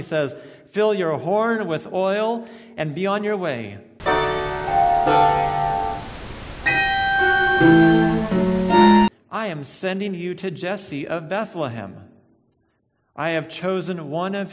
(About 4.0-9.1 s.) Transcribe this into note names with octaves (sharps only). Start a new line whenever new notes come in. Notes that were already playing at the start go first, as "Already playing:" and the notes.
D3 D#4 F#4 A4 D5 E5
F5 G5
D3 D#4 G4 A4 B4 B5
G5 A#6 B6 D#7
F#4
E3 A3
F#3
G#3 D4 F4 A#5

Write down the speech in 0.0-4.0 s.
says, Fill your horn with oil and be on your way.